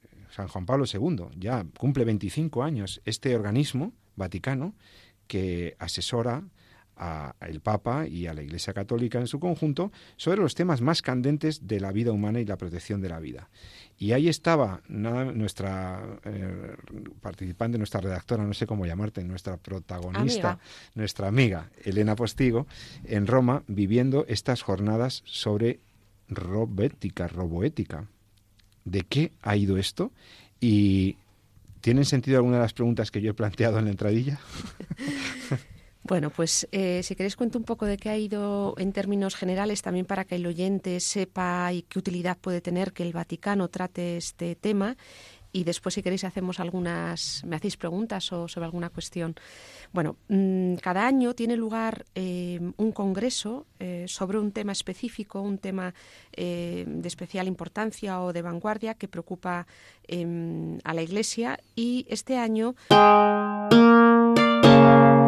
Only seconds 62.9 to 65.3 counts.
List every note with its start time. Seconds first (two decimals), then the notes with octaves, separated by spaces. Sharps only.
62.91 G#3 G5
63.71 A#3
64.36 D5 F5
64.63 C#3 A#3 A5